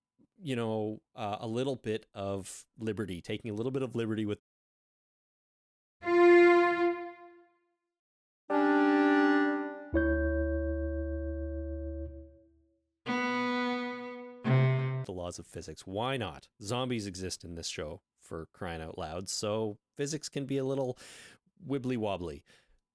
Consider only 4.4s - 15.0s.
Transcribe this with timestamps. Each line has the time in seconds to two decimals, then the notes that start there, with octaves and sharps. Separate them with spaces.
6.05 F4
8.50 G3 C#4 D4
9.93 D2 E4 C#5 G6
13.06 B3
14.44 C3